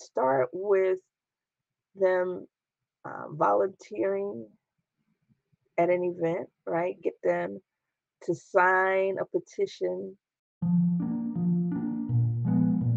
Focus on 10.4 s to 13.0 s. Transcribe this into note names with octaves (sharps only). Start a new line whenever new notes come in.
F3
A#3 D4
F3
A#3 D4
A#2
F3 G#3 B3
A#2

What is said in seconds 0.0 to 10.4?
start with them um, volunteering at an event, right? Get them to sign a petition,